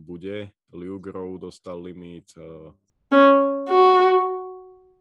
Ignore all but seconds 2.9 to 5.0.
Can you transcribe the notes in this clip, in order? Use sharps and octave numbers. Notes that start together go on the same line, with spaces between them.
C#4
F#4